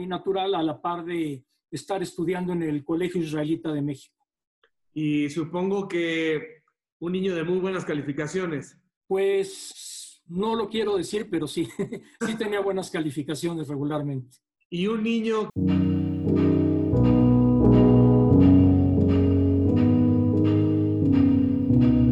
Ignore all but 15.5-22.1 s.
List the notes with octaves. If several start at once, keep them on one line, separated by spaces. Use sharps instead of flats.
F#2 D#3 F#3
F#2 D#3 G#3 D#4 F#4
B1 B2 B3
B1 B2 G#3 B3
F#1 F#2 C#3 F#3
F#1 F#2 C#3 G#3
G#2 D#3 B3
G#2 D#3 G#3
F#1 F#2 C#3 B3
C#2 B2 B3 D#4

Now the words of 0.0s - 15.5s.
y natural a la par de estar estudiando en el Colegio Israelita de México. Y supongo que un niño de muy buenas calificaciones. Pues no lo quiero decir, pero sí, sí tenía buenas calificaciones regularmente. ¿Y un niño